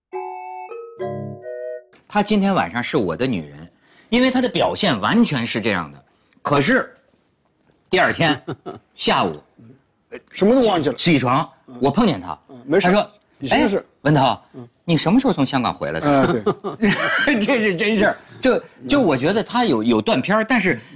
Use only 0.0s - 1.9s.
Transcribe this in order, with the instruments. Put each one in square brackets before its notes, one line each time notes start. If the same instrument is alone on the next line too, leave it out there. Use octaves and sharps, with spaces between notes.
[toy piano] F#4 G#5 [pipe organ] F#5 A5
[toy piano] A4 A#4
[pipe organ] G#2 C#3 G#3 [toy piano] F#4 D5 F5
[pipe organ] B4 D#5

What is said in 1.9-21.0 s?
他今天晚上是我的女人，因为他的表现完全是这样的。可是第二天下午什么都忘记了。起床，我碰见他，没事他说文涛，你什么时候从香港回来的？这是真事儿。就就我觉得他有有断片儿但是